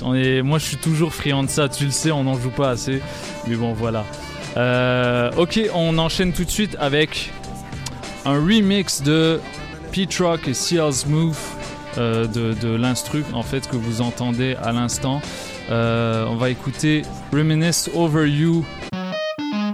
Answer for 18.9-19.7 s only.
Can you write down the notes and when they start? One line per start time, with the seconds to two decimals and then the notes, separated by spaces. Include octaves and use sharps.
18.93 F#3
19.12 D#5
19.39 D4
19.52 G#3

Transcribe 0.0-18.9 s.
On est... Moi, je suis toujours friand de ça. Tu le sais, on n'en joue pas assez. Mais bon, voilà. Euh, ok, on enchaîne tout de suite avec un remix de Pete Rock et Seals Move de, de l'instru en fait que vous entendez à l'instant. Euh, on va écouter Reminisce Over You,